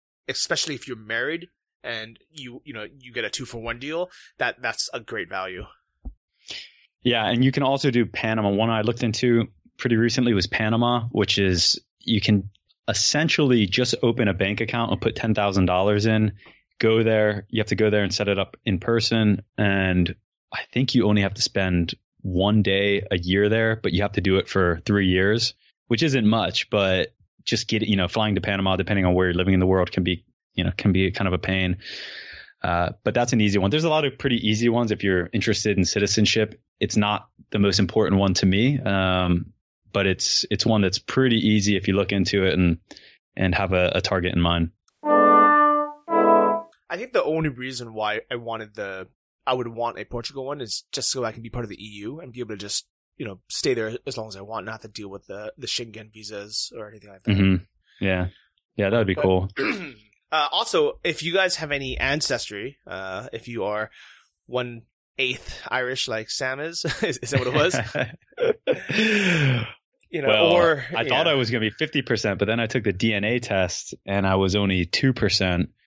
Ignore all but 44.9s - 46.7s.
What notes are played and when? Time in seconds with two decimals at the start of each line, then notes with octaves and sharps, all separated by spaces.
45.05 A2 G#3 B3 D4
46.09 D3 G#3 B3 E4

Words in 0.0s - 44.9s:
especially if you're married and you you know you get a two for one deal, that that's a great value. Yeah, and you can also do Panama. One I looked into pretty recently was Panama, which is you can essentially just open a bank account and put ten thousand dollars in. Go there. You have to go there and set it up in person, and I think you only have to spend one day a year there, but you have to do it for three years, which isn't much, but just get you know flying to Panama, depending on where you're living in the world, can be you know can be kind of a pain. Uh, but that's an easy one. There's a lot of pretty easy ones if you're interested in citizenship. It's not the most important one to me, um, but it's it's one that's pretty easy if you look into it and and have a, a target in mind.